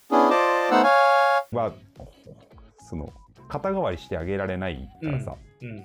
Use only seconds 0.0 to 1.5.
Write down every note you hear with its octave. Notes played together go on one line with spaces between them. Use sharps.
B3 C#4 D4 E4 G#4
F4 C5 D5 D#5 A5 D6
A3 B3 D#4 C5 F#5 E6
C#5 F5 G#5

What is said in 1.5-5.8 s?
はその肩代わりしてあげられないからさ、うん。